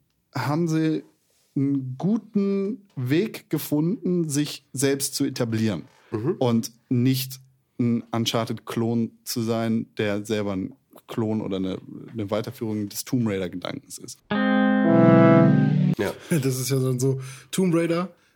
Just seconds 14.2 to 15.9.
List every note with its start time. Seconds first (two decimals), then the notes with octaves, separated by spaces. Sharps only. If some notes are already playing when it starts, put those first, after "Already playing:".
14.31 G#3 C4
14.85 B2 D3 E3 F#3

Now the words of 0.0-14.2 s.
haben sie einen guten Weg gefunden, sich selbst zu etablieren und nicht ein Uncharted-Klon zu sein, der selber ein Klon oder eine, eine Weiterführung des Tomb Raider-Gedankens ist.